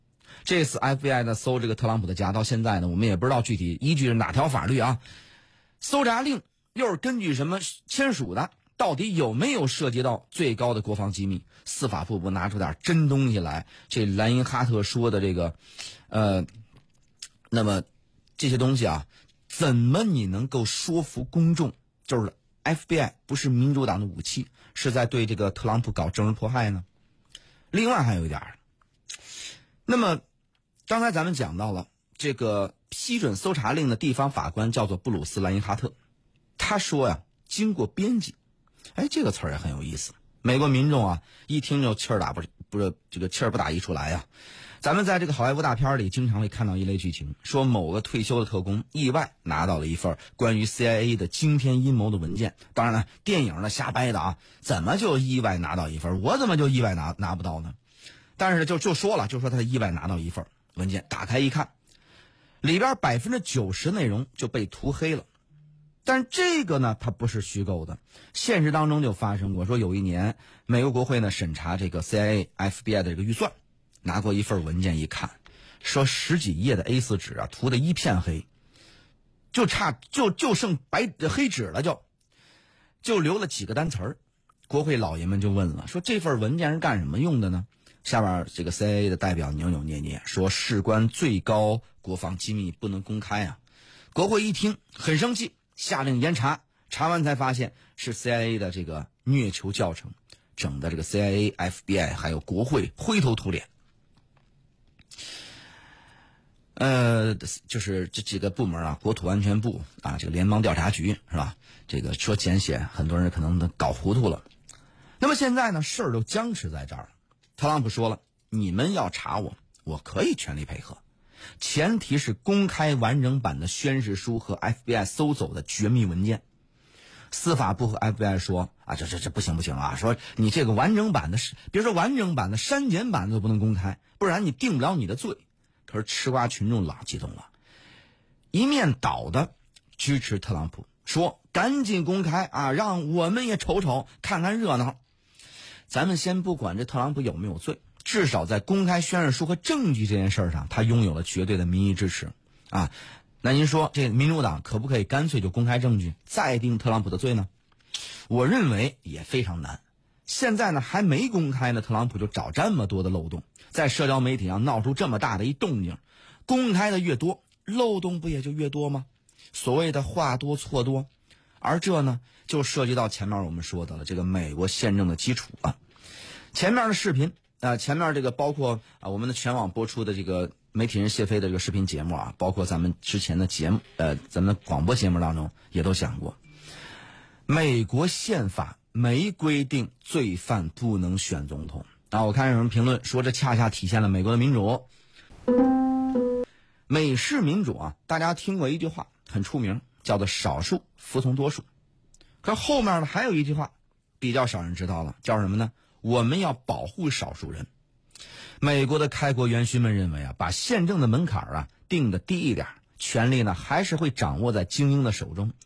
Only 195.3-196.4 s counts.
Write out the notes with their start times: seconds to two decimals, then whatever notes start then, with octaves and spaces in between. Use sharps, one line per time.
195.48 B3
195.58 C4
196.15 B3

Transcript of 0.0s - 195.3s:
这次 FBI 呢搜这个特朗普的家，到现在呢，我们也不知道具体依据是哪条法律啊？搜查令又是根据什么签署的？到底有没有涉及到最高的国防机密？司法部不拿出点真东西来？这莱因哈特说的这个，呃，那么这些东西啊，怎么你能够说服公众？就是 FBI 不是民主党的武器，是在对这个特朗普搞政治迫害呢？另外还有一点，那么。刚才咱们讲到了这个批准搜查令的地方法官叫做布鲁斯莱因哈特，他说呀，经过编辑，哎，这个词儿也很有意思。美国民众啊，一听就气儿打不不是这个气儿不打一处来呀。咱们在这个好莱坞大片里经常会看到一类剧情，说某个退休的特工意外拿到了一份关于 CIA 的惊天阴谋的文件。当然了，电影呢瞎掰的啊，怎么就意外拿到一份？我怎么就意外拿拿不到呢？但是就就说了，就说他意外拿到一份。文件打开一看，里边百分之九十内容就被涂黑了。但这个呢，它不是虚构的，现实当中就发生过。说有一年，美国国会呢审查这个 CIA、FBI 的这个预算，拿过一份文件一看，说十几页的 A4 纸啊，涂的一片黑，就差就就剩白黑纸了，就就留了几个单词儿。国会老爷们就问了，说这份文件是干什么用的呢？下面这个 CIA 的代表扭扭捏捏说：“事关最高国防机密，不能公开啊！” 国会一听很生气，下令严查。查完才发现是 CIA 的这个虐囚教程，整的这个 CIA、FBI 还有国会灰头土脸。呃，就是这几个部门啊，国土安全部啊，这个联邦调查局是吧？这个说简写，很多人可能都搞糊涂了。那么现在呢，事儿就僵持在这儿了。特朗普说了，你们要查我，我可以全力配合，前提是公开完整版的宣誓书和 FBI 搜走的绝密文件。司法部和 FBI 说啊，这这这不行不行啊！说你这个完整版的，别说完整版的，删减版都不能公开，不然你定不了你的罪。可是吃瓜群众老激动了，一面倒的支持特朗普，说赶紧公开啊，让我们也瞅瞅，看看热闹。咱们先不管这特朗普有没有罪，至少在公开宣誓书和证据这件事上，他拥有了绝对的民意支持啊。那您说，这民主党可不可以干脆就公开证据，再定特朗普的罪呢？我认为也非常难。现在呢，还没公开呢，特朗普就找这么多的漏洞，在社交媒体上闹出这么大的一动静。公开的越多，漏洞不也就越多吗？所谓的话多错多，而这呢，就涉及到前面我们说的了，这个美国宪政的基础了。前面的视频啊，前面这个包括啊，我们的全网播出的这个。媒体人谢飞的这个视频节目啊，包括咱们之前的节目，呃，咱们广播节目当中也都讲过，美国宪法没规定罪犯不能选总统啊。我看有人评论说，这恰恰体现了美国的民主，